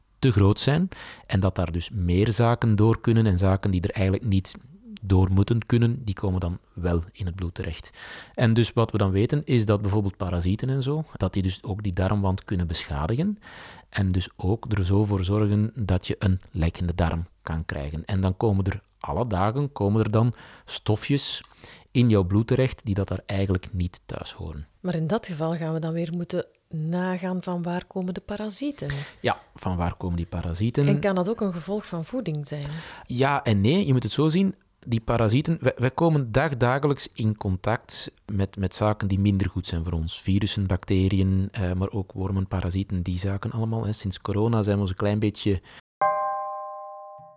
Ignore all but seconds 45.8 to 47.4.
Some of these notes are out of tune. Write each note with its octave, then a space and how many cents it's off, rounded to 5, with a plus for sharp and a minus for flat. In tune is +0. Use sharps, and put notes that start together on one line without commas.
D#5 -35 G5 +15 C6 +0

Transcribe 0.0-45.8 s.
te groot zijn en dat daar dus meer zaken door kunnen en zaken die er eigenlijk niet door moeten kunnen, die komen dan wel in het bloed terecht. En dus wat we dan weten is dat bijvoorbeeld parasieten en zo, dat die dus ook die darmwand kunnen beschadigen en dus ook er zo voor zorgen dat je een lekkende darm kan krijgen. En dan komen er alle dagen komen er dan stofjes in jouw bloed terecht die dat daar eigenlijk niet thuis horen. Maar in dat geval gaan we dan weer moeten nagaan van waar komen de parasieten. Ja, van waar komen die parasieten. En kan dat ook een gevolg van voeding zijn? Ja en nee, je moet het zo zien. Die parasieten, wij, komen dagdagelijks in contact met, met zaken die minder goed zijn voor ons. Virussen, bacteriën, eh, maar ook wormen, parasieten, die zaken allemaal. Hè. Sinds corona zijn we ons een klein beetje